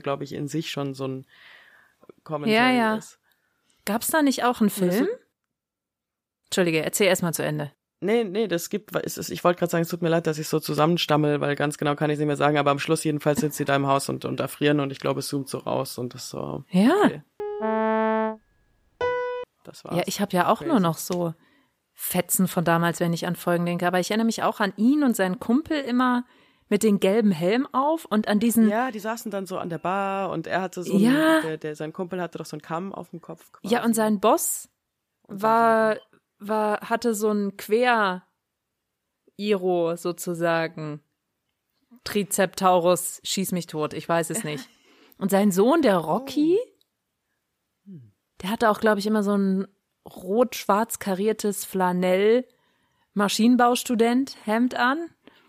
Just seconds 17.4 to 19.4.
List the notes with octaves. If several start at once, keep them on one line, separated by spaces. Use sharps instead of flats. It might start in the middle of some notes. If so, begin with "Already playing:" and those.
Already playing: G#4
A3
B4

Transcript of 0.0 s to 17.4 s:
glaube ich, in sich schon so ein Kommentar Ja, ja. ist. Gab's da nicht auch einen Das- Film? Entschuldige, erzähl erst mal zu Ende. Nee, nee, das gibt, es ist, ich wollte gerade sagen, es tut mir leid, dass ich so zusammenstammel, weil ganz genau kann ich nicht mehr sagen, aber am Schluss jedenfalls sind sie da im Haus und, und erfrieren und ich glaube, es zoomt so raus und das so, Ja. okay,